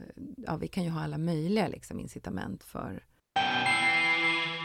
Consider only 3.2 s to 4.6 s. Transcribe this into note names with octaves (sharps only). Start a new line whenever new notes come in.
F#2 B2 G5
E3 C7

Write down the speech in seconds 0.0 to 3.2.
ja, vi kan ju ha alla möjliga liksom, incitament för